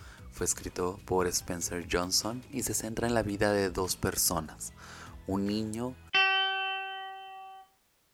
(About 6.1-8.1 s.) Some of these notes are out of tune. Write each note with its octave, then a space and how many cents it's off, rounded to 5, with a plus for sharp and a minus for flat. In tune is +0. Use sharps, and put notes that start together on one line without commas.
G4 -35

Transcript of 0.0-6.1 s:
Fue escrito por Spencer Johnson y se centra en la vida de dos personas, un niño